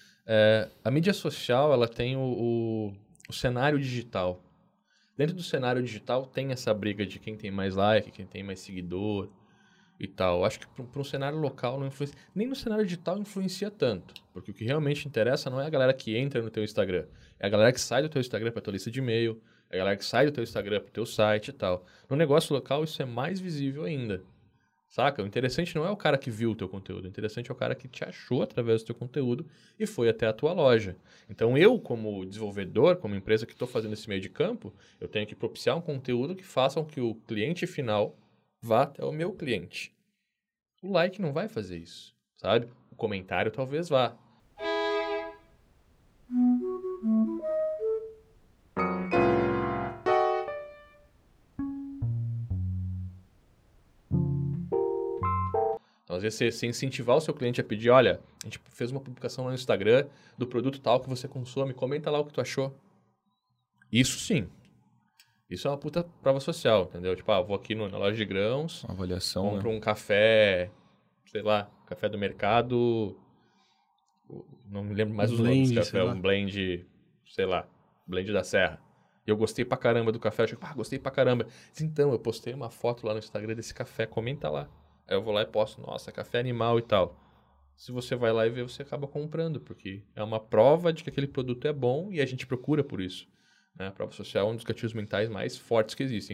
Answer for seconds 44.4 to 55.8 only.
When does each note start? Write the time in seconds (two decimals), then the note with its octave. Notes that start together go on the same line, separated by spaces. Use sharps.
44.60 E4 G#4
46.30 B3
46.61 F#4
46.83 F#4
47.02 A3
47.26 E4
47.41 D#5
47.80 A4
48.76 F2 F#3 A#4 D#6 C#7
49.11 C2 A2 C#4 F4 B4 D#7
50.06 F#4 A4 D#5 F#5 G5
50.48 D5
51.59 C#4
52.02 A#2
52.50 F#2
54.11 F2 C#3 F3
54.72 F4 G4 A#4
55.21 F#2 C6 E6
55.54 A4 A#4 E5 G5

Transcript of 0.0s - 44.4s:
é, a mídia social, ela tem o, o, o cenário digital. Dentro do cenário digital tem essa briga de quem tem mais like, quem tem mais seguidor e tal. Acho que para um cenário local não influencia. Nem no cenário digital influencia tanto. Porque o que realmente interessa não é a galera que entra no teu Instagram. É a galera que sai do teu Instagram para tua lista de e-mail. É a galera que sai do teu Instagram para o teu site e tal. No negócio local isso é mais visível ainda. Saca? O interessante não é o cara que viu o teu conteúdo, o interessante é o cara que te achou através do teu conteúdo e foi até a tua loja. Então eu, como desenvolvedor, como empresa que estou fazendo esse meio de campo, eu tenho que propiciar um conteúdo que faça com que o cliente final vá até o meu cliente. O like não vai fazer isso, sabe? O comentário talvez vá.